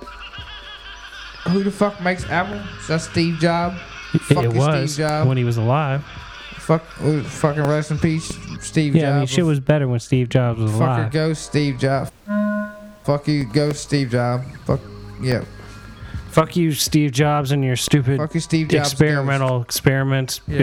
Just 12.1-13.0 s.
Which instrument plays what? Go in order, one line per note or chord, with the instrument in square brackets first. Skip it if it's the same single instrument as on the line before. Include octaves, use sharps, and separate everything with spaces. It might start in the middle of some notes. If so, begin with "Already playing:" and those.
[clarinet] G#3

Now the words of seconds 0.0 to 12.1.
Who the fuck makes Apple? Is that Steve Jobs? It, it was Steve Jobs. when he was alive. Fuck, fucking rest in peace, Steve Yeah, I mean, Jobs. shit was better when Steve Jobs was alive. Fucker, alive. ghost Steve Jobs.